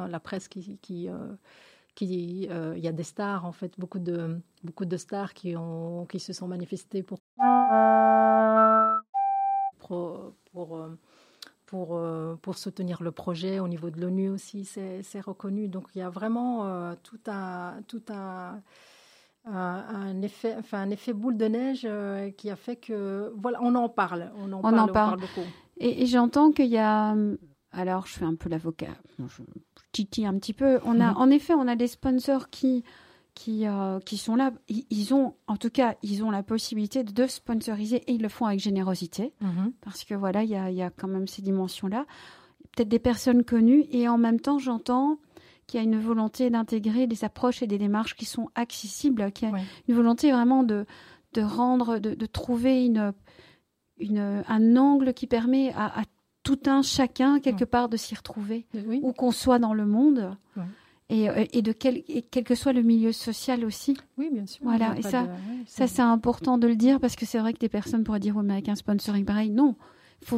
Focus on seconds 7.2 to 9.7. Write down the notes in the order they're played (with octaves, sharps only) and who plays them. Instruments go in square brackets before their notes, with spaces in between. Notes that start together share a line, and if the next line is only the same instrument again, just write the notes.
[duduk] B3 [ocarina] G5
[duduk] A3
[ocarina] E6
G5